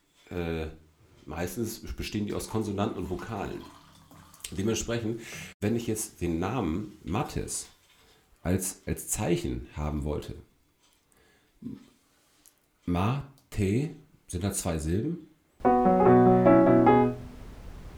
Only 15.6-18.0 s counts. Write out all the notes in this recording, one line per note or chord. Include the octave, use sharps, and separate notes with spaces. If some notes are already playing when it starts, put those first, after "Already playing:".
B3 F#4
F#3
G#4
B2 F#4
F#3
C#4 E4
B2 E4
B2 G#4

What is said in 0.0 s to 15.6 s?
äh, meistens bestehen die aus Konsonanten und Vokalen. Dementsprechend, wenn ich jetzt den Namen Mattes als, als Zeichen haben wollte, Ma, Te sind halt zwei Silben,